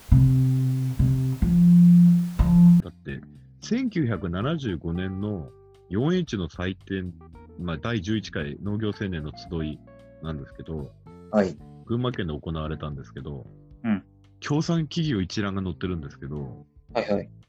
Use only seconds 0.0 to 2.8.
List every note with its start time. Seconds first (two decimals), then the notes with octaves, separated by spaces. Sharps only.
0.12 C3
0.99 C3
1.42 F3
2.39 F3